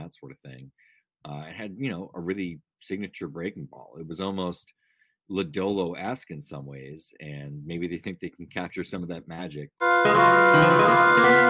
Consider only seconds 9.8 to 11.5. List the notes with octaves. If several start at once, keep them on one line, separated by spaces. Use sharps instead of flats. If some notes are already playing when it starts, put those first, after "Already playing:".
Already playing: F4 B4 F5
G#3
F#3 F4 B4 F5
D#3
F3
F#3
G#3
A#3 F4 B4 F5
A#3
B3